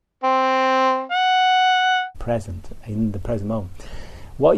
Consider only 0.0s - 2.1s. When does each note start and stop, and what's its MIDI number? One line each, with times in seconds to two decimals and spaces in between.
0.24 1.02 60
1.12 2.03 78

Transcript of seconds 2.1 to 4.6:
present in the present moment. What